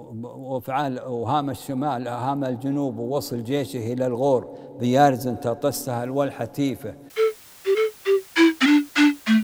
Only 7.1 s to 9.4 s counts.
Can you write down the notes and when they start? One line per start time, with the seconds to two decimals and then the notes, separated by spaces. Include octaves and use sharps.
7.17 A4
7.66 G4
7.76 A4
8.06 G4
8.37 E4
8.61 C4
8.67 D4
8.97 D4
9.27 A3